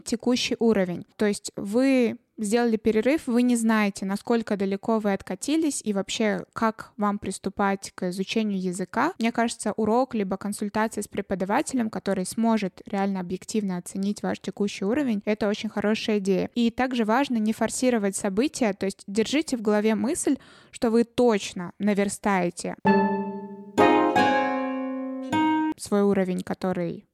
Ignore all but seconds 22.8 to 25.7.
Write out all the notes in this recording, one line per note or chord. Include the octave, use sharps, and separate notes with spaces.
G3 G#3 A5
C4 D#4 F4 G#4 D#5
C4 C#5 F#5 G#5
D#4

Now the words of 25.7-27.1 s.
свой уровень, который